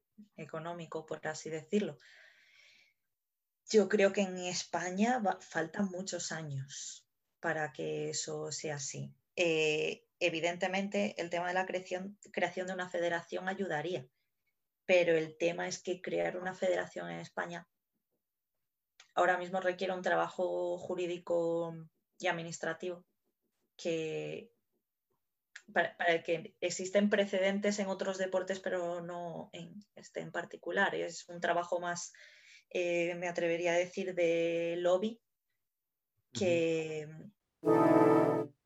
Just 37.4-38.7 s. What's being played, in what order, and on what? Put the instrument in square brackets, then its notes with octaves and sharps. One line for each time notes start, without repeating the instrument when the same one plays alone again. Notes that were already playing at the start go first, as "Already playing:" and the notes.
[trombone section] B2 D3 E3 [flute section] D#4 E4 A4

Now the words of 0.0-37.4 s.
económico, por así decirlo. Yo creo que en España faltan muchos años para que eso sea así. Eh, evidentemente, el tema de la creación, creación de una federación ayudaría, pero el tema es que crear una federación en España ahora mismo requiere un trabajo jurídico y administrativo que para, el que existen precedentes en otros deportes, pero no en este en particular. Es un trabajo más, eh, me atrevería a decir, de lobby que,